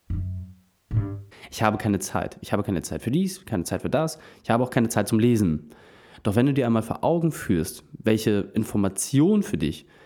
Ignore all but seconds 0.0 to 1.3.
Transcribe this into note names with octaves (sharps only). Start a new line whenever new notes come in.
F#2
A2
G2